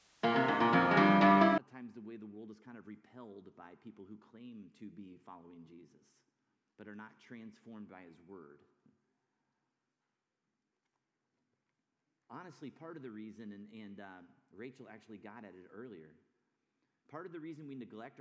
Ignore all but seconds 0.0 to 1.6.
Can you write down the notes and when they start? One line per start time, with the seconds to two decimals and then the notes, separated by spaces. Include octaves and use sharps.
0.23 A#2 A#3
0.36 C3
0.48 G#2
0.60 A#2
0.73 F2 F3
0.91 G#3
0.97 G2 G3
1.21 G2 G3
1.41 E4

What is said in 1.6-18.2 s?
of times the way the world is kind of repelled by people who claim to be following Jesus, but are not transformed by his word. Honestly, part of the reason, and, and uh, Rachel actually got at it earlier, part of the reason we neglect